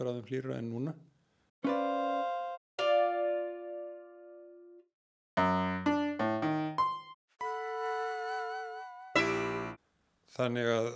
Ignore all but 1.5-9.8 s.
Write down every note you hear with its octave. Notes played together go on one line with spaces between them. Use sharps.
C#4 B4 C5 D5 F5
F4 D5 F5
F#2
D4
A2
D#3
C6
A4 F#5 B5
A#1 E4 G4 E5 D7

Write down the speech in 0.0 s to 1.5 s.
gráðum hlýra en núna